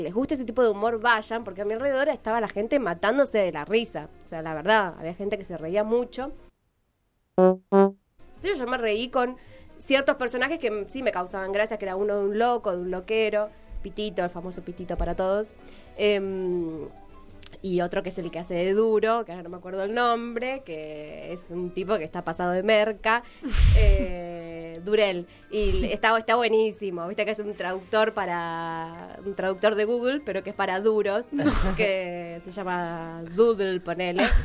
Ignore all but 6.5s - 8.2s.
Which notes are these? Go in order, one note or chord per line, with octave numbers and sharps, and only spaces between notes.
F#3
G3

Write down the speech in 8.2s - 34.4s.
Entonces yo me reí con ciertos personajes que sí me causaban gracia, que era uno de un loco, de un loquero, Pitito, el famoso Pitito para todos. Em, y otro que es el que hace de duro, que ahora no me acuerdo el nombre, que es un tipo que está pasado de merca, eh, Durel. Y está, está buenísimo, viste que es un traductor para. un traductor de Google, pero que es para duros, que se llama Doodle, ponele.